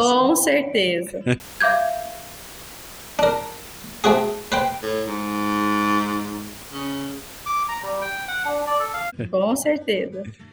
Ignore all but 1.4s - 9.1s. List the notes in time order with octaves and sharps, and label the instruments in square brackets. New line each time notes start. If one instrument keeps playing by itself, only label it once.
[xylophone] E5 F5 D6 G6 G#6
[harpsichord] D4 A#4
A3 C4 F#4 G#4
B4 C5 G5
[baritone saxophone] A2
G#2
C#3
[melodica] D6
A#5
G3
G5
F#5
D4
D5
A4
F5